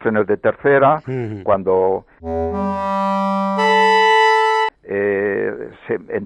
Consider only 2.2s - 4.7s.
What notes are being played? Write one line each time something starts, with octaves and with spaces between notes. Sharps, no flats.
E2
G3
A4 B5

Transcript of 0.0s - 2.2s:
trenes de tercera, cuando